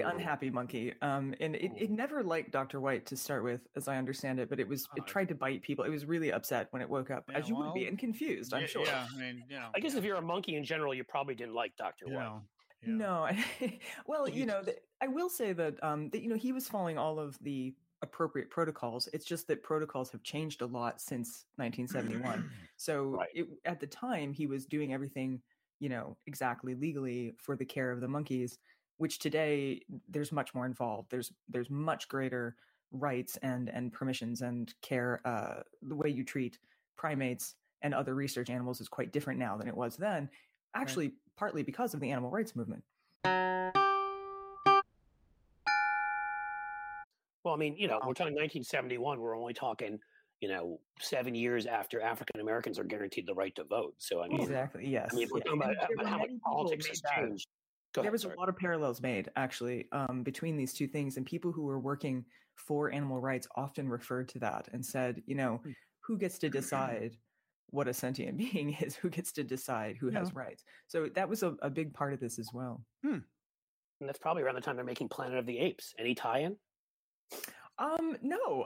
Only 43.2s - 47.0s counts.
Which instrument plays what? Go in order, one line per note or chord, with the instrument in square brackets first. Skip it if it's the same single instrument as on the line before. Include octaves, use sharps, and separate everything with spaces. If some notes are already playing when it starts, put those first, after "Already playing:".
[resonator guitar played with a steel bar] F#3
G4
G4
[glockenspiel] G#5 F6 F#6 A6 D7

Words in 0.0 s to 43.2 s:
like a- unhappy monkey. Um, and it, it never liked Dr. White to start with, as I understand it, but it was it tried to bite people. It was really upset when it woke up, Yeah, as you would be, and confused, I'm yeah, sure. Yeah, I mean, you know, I guess if you're a monkey in general, you probably didn't like Doctor you White. know, yeah. No, well, You you know, just- th- I will say that um, that you know he was following all of the appropriate protocols. It's just that protocols have changed a lot since 1971. So Right. it, at the time, he was doing everything, you know, exactly legally for the care of the monkeys. Which today there's much more involved. There's there's much greater rights and and permissions and care. Uh, the way you treat primates and other research animals is quite different now than it was then. Actually, partly because of the animal rights movement.